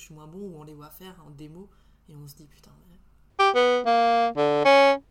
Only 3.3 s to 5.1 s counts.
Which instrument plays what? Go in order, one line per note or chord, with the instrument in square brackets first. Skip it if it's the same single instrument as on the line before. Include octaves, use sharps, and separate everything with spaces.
[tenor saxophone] G4
B3
A#3
D3
C#4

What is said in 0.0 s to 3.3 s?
je suis moins bon ou on les voit faire en démo et on se dit putain mais